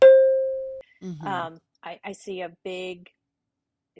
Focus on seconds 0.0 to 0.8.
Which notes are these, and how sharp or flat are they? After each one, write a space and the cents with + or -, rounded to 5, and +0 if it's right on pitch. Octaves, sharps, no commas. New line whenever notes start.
C5 +20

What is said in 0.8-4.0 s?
Mm-hmm. Um, I, I see a big